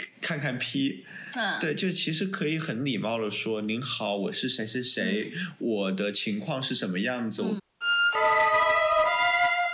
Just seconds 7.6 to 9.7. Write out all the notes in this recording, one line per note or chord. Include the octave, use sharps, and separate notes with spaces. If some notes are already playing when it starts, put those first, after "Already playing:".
F6
A4 D#5 B5
E5
F5 B5